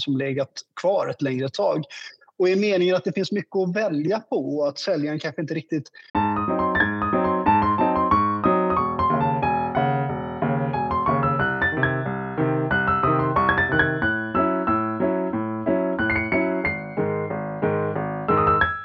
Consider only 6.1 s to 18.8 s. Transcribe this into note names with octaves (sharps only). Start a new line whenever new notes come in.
G#2 A5
D#6
F#3 C4 D#4
C6
A6
G#2 G#6
D#6
F#3 C4 D#4
C6
G#2 A5
C6
F#3 C4 D#4 A5
C6
G#2 C#6
F#3 C4 D#4 D#6
D#6
E1 C#6
C6
D#2 C#3
A5
E1 G#5
D#2 C#3 F#5
E1
D#2 C#3
E1 G#5
C6
D#2 C#3 C#6
E6
C2 F#6
A6
C3 D#3
G#6
C2
C3 D#3
C2 F#6
E6
C3 D#3 D#6
C6
C2 C#6
G#6
A6
C3 D#3 F#6
G#6
A2 F#6
F#3 C#4 E4 E6
A2 E6
F#3 C#4 E4
A2
F#3 C#4 E4
A2 F#6
C7
C#7
F#3 C#4 E4 C#7
G#1 C7
G#2 D#3 G#3
G#1
G#2 D#3 G#3
G#1
G#2 D#3 G#3 E6
D#6
E6
G#6